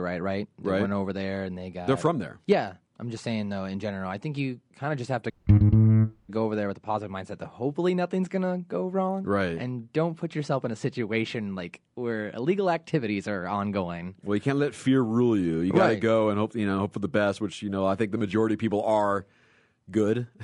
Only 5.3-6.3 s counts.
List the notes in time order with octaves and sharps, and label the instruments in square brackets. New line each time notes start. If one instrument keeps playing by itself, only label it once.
[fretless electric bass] G#2
G#2
A2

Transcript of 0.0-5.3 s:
Riot, right? They Right. went over there and they got. They're from there. Yeah, I'm just saying though, in general, I think you kind of just have to